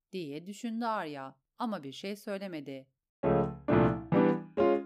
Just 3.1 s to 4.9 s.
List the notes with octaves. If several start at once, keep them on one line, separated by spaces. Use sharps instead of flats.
C#2 C#3 F3 A3 C#4
C2 A#2 F3 A3 D4
E3 G3 B3 D4
G#3 C#4 F4